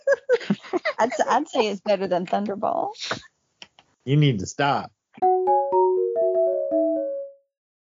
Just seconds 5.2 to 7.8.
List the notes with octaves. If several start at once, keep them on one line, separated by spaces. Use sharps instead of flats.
F#4 F#5
C#5 G#5
F#4 A#5
A#4
E5
F#4
E5
C#5
D#5
D#4 E5
C#5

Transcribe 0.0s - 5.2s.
I'd, I'd say it's better than Thunderball. You need to stop.